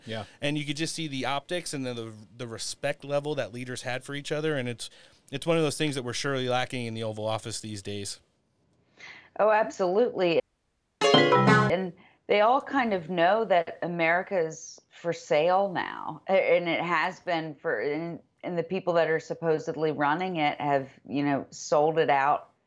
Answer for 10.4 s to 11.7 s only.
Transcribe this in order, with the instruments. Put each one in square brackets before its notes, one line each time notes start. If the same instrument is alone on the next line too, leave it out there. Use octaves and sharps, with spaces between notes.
[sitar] G#4 C#5 [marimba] A4 F5
[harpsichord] A#2 D3 C4 [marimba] F4 B4
[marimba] C3 G3 [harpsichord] B4
[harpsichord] F2 [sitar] G#3